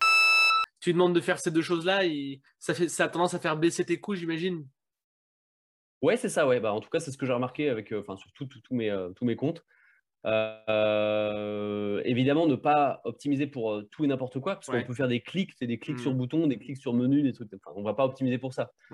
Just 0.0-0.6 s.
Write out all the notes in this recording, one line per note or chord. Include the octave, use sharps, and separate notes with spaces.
E6